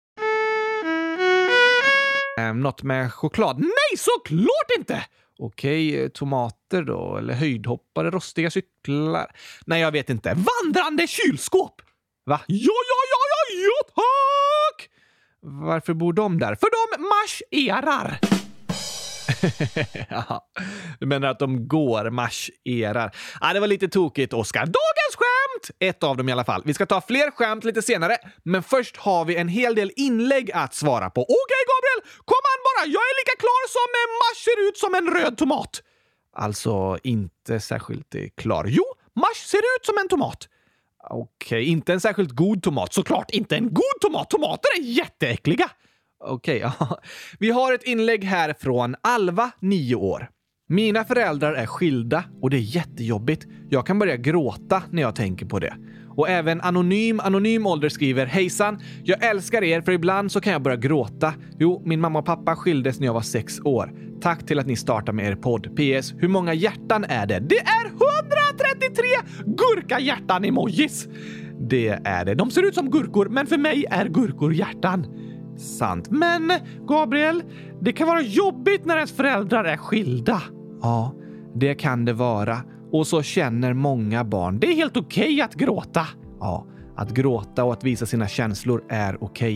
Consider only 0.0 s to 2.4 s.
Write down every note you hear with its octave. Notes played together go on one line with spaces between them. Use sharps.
A4
E4
F#4
B4
C#5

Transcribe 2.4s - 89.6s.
Eh, något med choklad? Nej, såklart inte! Okej, okay, tomater då? Eller höjdhoppare, rostiga cyklar? Nej, jag vet inte. Vandrande kylskåp! Va? Ja, ja, ja, ja, ja tack! Varför bor de där? För de marscherar! ja, du menar att de går marscherar? Ah, det var lite tokigt, Oskar. Dagens skämt! Ett av dem i alla fall. Vi ska ta fler skämt lite senare, men först har vi en hel del inlägg att svara på. Okej, okay, Gabriel! Kom an bara! Jag är lika klar som Mars ser ut som en röd tomat. Alltså, inte särskilt eh, klar. Jo, Mars ser ut som en tomat. Okej, okay, inte en särskilt god tomat. Såklart inte en god tomat! Tomater är jätteäckliga! Okej, okay, ja. Vi har ett inlägg här från Alva, 9 år. Mina föräldrar är skilda och det är jättejobbigt. Jag kan börja gråta när jag tänker på det. Och även Anonym Anonym Ålder skriver Hejsan! Jag älskar er för ibland så kan jag börja gråta. Jo, min mamma och pappa skildes när jag var sex år. Tack till att ni startar med er podd. PS. Hur många hjärtan är det? Det är 133 gurka-hjärtan-emojis! Det är det. De ser ut som gurkor, men för mig är gurkor hjärtan. Sant. Men Gabriel, det kan vara jobbigt när ens föräldrar är skilda. Ja, det kan det vara. Och så känner många barn. Det är helt okej okay att gråta. Ja, att gråta och att visa sina känslor är okej.